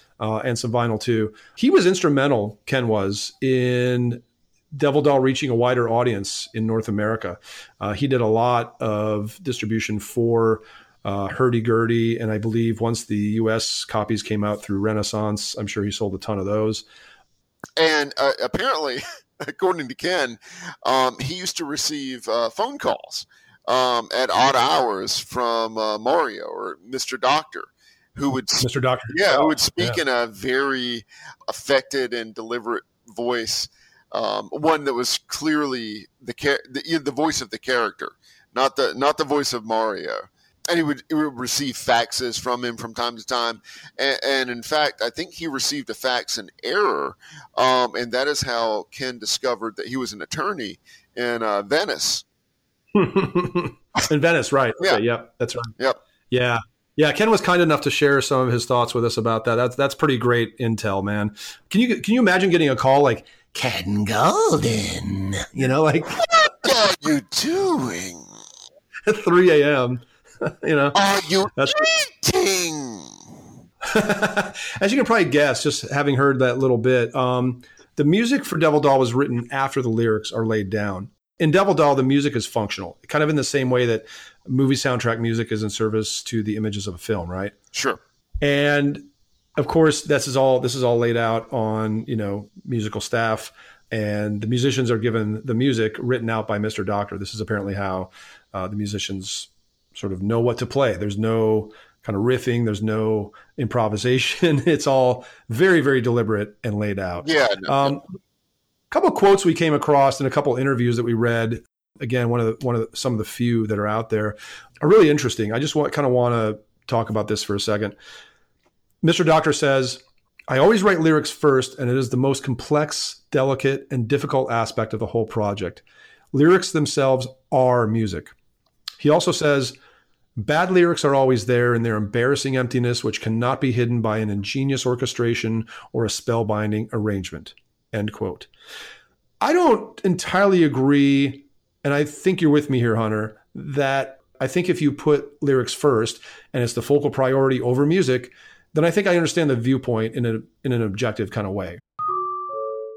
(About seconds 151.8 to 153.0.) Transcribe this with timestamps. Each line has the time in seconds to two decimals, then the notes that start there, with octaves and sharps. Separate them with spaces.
151.99 D#6
152.08 F#4 D6
152.49 A4 C#5